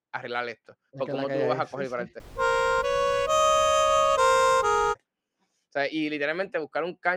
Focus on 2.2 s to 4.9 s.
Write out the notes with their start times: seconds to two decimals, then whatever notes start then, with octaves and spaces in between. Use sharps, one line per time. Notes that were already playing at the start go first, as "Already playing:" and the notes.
2.38 A#4 C5
2.83 B4 C#5
3.28 C#5 D#5
4.17 A#4 C5
4.62 G#4 A#4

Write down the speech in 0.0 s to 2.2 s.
arreglar esto, porque como tú lo vas a coger para este.